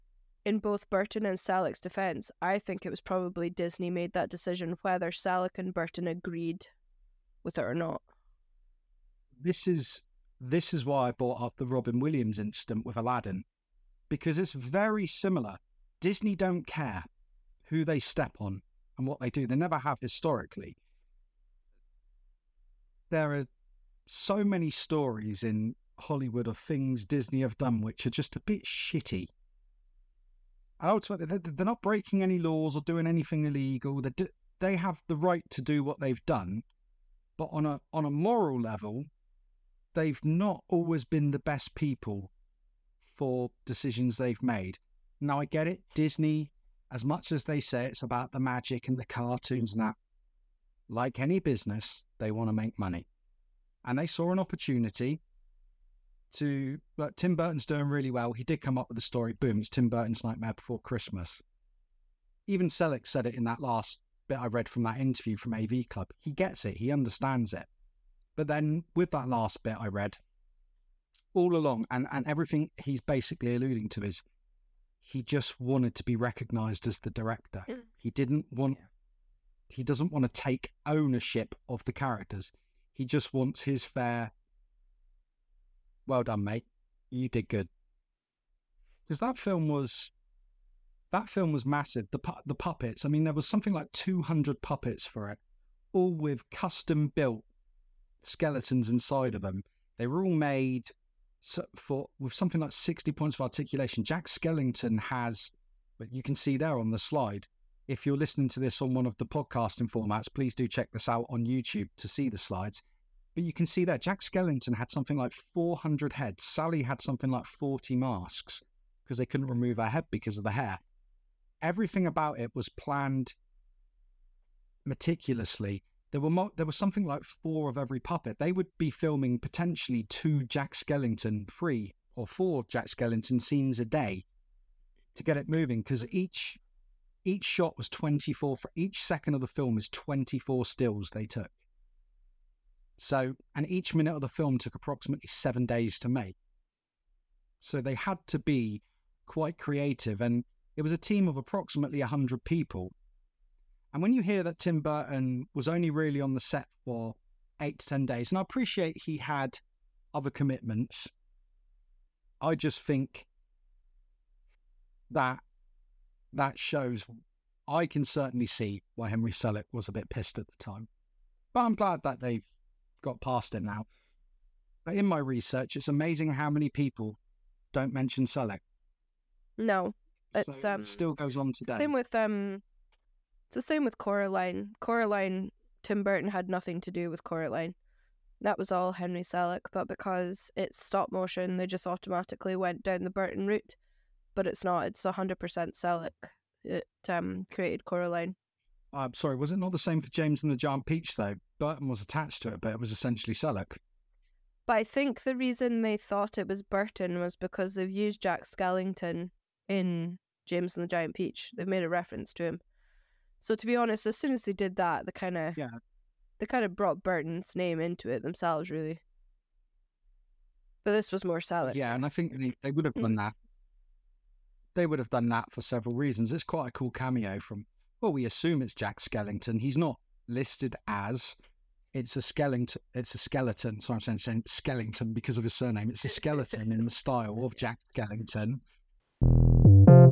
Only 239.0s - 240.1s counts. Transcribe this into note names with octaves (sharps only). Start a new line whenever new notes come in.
E1
G2
C3 F3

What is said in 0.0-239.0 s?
in both Burton and Selick's defense, I think it was probably Disney made that decision, whether Selick and Burton agreed with it or not. This is this is why I brought up the Robin Williams incident with Aladdin, because it's very similar. Disney don't care who they step on and what they do. They never have historically. There are so many stories in Hollywood of things Disney have done which are just a bit shitty. And ultimately, they're not breaking any laws or doing anything illegal. They they have the right to do what they've done, but on a on a moral level, they've not always been the best people for decisions they've made. Now, I get it. Disney, as much as they say it's about the magic and the cartoons and that, like any business, they want to make money. And they saw an opportunity to, look, Tim Burton's doing really well. He did come up with the story. Boom, it's Tim Burton's Nightmare Before Christmas. Even Selick said it in that last bit I read from that interview from AV Club. He gets it, he understands it. But then with that last bit I read, all along, and, and everything he's basically alluding to is he just wanted to be recognized as the director. Mm. He didn't want, he doesn't want to take ownership of the characters. He just wants his fair. Well done, mate. You did good. Because that film was, that film was massive. The the puppets. I mean, there was something like two hundred puppets for it, all with custom built skeletons inside of them. They were all made for with something like 60 points of articulation. Jack Skellington has, but you can see there on the slide. If you're listening to this on one of the podcasting formats, please do check this out on YouTube to see the slides. But you can see there, Jack Skellington had something like 400 heads. Sally had something like 40 masks because they couldn't remove her head because of the hair. Everything about it was planned meticulously there were mo- there was something like four of every puppet. They would be filming potentially two Jack Skellington three or four Jack Skellington scenes a day to get it moving because each each shot was 24 for each second of the film is 24 stills they took so and each minute of the film took approximately seven days to make so they had to be quite creative and it was a team of approximately 100 people and when you hear that tim burton was only really on the set for eight to 10 days and i appreciate he had other commitments i just think that that shows I can certainly see why Henry Selick was a bit pissed at the time. But I'm glad that they've got past it now. But in my research, it's amazing how many people don't mention Selick. No, it's So um it still goes on today. same with um. It's the same with Coraline. Coraline, Tim Burton had nothing to do with Coraline. That was all Henry Selick, but because it's stop motion, they just automatically went down the Burton route. But it's not. It's hundred percent Selick. It um created Coraline. I'm sorry, was it not the same for James and the Giant Peach though? Burton was attached to it, but it was essentially Selick. But I think the reason they thought it was Burton was because they've used Jack Skellington in James and the Giant Peach. They've made a reference to him. So to be honest, as soon as they did that, they kind of Yeah. they kind of brought Burton's name into it themselves, really. But this was more Selick. Yeah, and I think they, they would have hmm. done that. They would have done that for several reasons. It's quite a cool cameo from, well, we assume it's Jack Skellington. He's not listed as. It's a skeleton. It's a skeleton. Sorry, I'm saying Skellington because of his surname. It's a skeleton in the style of Jack Skellington.